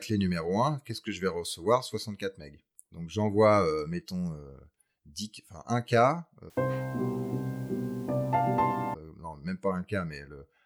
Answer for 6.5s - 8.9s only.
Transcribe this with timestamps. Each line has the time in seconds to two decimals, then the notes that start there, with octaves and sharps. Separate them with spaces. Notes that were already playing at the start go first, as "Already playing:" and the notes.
6.57 C2 C5
6.94 B2 G3
7.32 C2
7.70 B2 G3
8.08 C2 D5
8.33 F5 A5
8.46 B2 G3
8.58 A5 C6